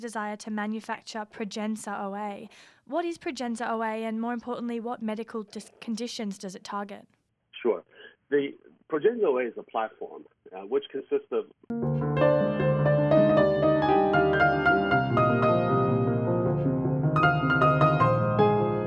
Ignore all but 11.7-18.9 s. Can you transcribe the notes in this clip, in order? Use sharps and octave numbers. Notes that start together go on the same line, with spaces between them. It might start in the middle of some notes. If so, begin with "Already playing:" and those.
Already playing: A#3
D2
D3
C5
D4 D5
G#3
D2 C5
D3
D5
D4
D#4 D#5
G#3
D#5
D#2 D5
D3
D#4 D#5
D4
G#5
G4 G5
G3
D#2 F5 F6
D3 G6
F5 F6
D4
F5 F6
G3
C2 F5 F6
A#2
D#5 D#6
A#3
D#5 D#6
F3
C2
A#2
A#3
F3
D2
C3
D2
D#3
D#6
D2 F5 F6
C3
F6
D2 D#5 D#6
D#3 D#5 D#6
A#1 C5 C6
G#2
G#3 G#4 G#5
F3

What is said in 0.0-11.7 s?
desire to manufacture Progenza OA. What is Progenza OA, and more importantly, what medical dis- conditions does it target? Sure. The Progenza OA is a platform uh, which consists of